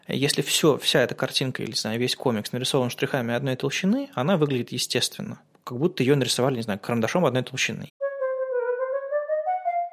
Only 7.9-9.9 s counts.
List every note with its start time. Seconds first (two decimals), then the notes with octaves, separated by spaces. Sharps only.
8.01 C#5
8.19 C5
8.38 C5
8.51 B4
8.59 A#4
8.65 B4
8.78 C5
8.92 C#5
9.11 D5
9.28 D#5
9.46 F#5
9.65 F5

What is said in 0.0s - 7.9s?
Если все, вся эта картинка или, не знаю, весь комикс нарисован штрихами одной толщины, она выглядит естественно как будто ее нарисовали, не знаю, карандашом одной толщины.